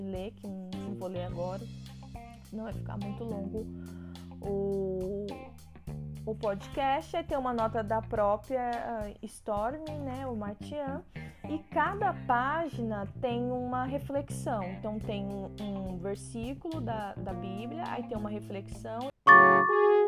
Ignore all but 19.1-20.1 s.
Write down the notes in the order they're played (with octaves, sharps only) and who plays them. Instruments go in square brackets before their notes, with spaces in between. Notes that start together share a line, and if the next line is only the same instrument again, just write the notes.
[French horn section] A2 C#3 F#3 [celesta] C#6 D6 A6
[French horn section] F#4 G#4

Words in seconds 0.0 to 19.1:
ler, que não vou ler agora, senão vai ficar muito longo o, o podcast, aí tem uma nota da própria uh, Storm, né, o Martian, e cada página tem uma reflexão. Então tem um, um versículo da, da Bíblia, aí tem uma reflexão